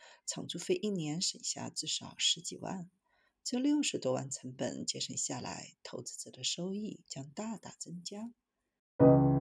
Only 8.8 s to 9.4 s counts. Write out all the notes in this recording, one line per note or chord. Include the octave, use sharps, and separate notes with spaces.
C#2 C#3 E3 B4 D#5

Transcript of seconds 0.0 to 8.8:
场租费一年省下至少十几万，这六十多万成本节省下来，投资者的收益将大大增加。